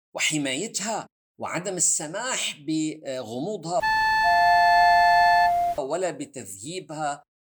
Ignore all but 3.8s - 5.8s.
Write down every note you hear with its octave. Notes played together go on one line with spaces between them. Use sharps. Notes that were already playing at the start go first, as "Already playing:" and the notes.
A5
F5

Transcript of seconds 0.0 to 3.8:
وحمايتها وعدم السماح بغموضها